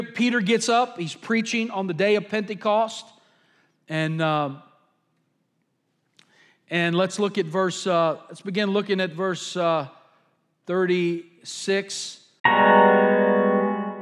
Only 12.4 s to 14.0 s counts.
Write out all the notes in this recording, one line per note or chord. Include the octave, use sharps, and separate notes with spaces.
G3 G#3 B3 F#4 A#5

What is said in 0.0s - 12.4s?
Peter gets up, he's preaching on the day of Pentecost. And, uh, and let's look at verse, uh, let's begin looking at verse uh, 36.